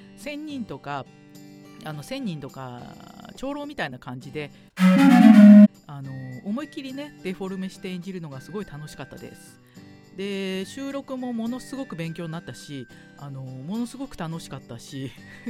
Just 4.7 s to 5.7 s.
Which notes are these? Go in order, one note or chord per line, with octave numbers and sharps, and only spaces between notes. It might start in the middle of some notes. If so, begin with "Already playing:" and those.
F#3
C#4
B3
A3
G#3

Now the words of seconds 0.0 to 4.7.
1,000人とか あの1,000人とか 長老みたいな感じで